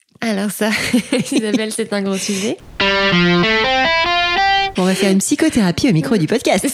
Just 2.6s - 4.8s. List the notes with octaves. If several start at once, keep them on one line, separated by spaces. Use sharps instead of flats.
G3
F3
A3
C4
E4
F4
G4